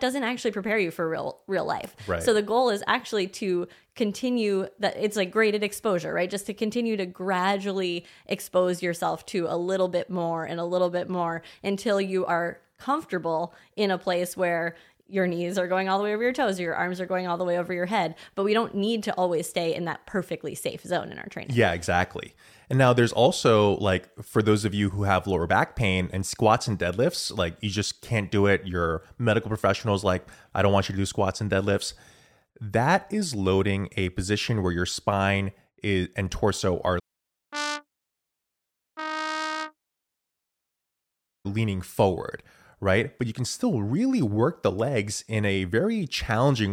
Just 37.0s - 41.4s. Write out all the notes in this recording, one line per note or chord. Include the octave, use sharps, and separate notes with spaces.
D4
D#4